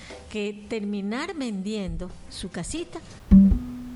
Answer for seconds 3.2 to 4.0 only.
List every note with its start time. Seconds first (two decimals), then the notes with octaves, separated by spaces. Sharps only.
3.31 G3
3.51 B3